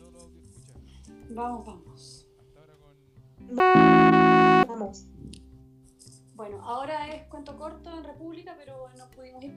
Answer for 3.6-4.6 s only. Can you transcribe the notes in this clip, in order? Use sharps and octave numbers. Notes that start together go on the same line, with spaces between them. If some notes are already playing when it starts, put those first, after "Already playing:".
Already playing: F#4
E3 A3 C#4 E4
F#4